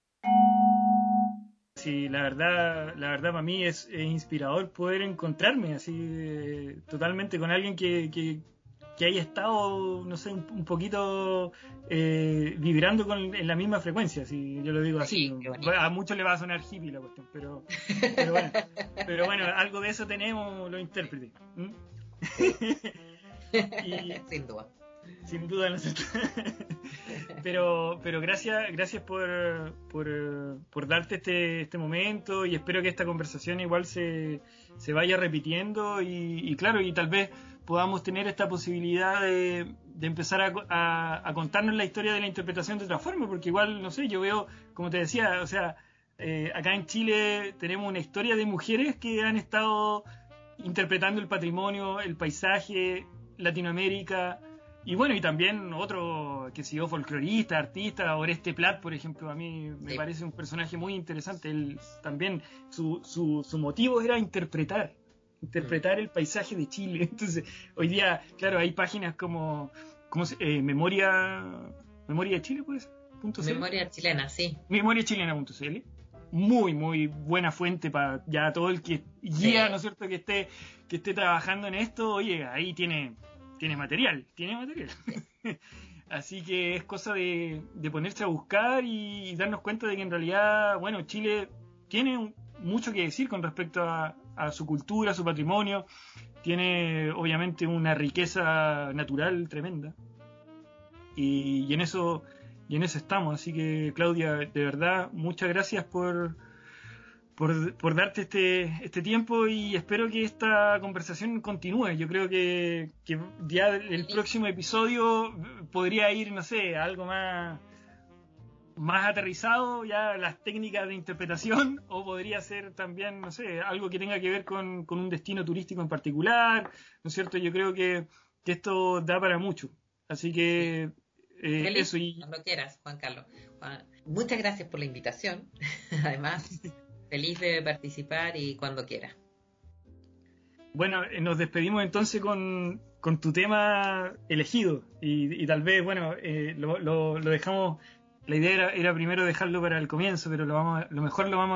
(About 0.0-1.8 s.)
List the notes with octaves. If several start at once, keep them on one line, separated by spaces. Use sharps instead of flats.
G#3 A#3 F#5